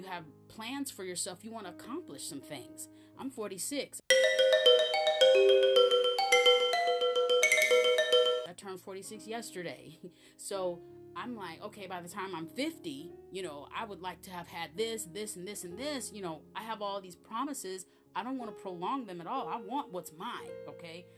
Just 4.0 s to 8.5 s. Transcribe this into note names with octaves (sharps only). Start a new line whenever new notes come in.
C5 B6
D#5
C5
D#5
B4
D#5
G5
D#5
C5
G4
C5
C5
B4
B4
B4
G5
B4 C7
B4
B4
F5
B4
B4
B4
B4
D#5 C#7
C7
D#5 C#7
B4
B4
D#5
B4
B4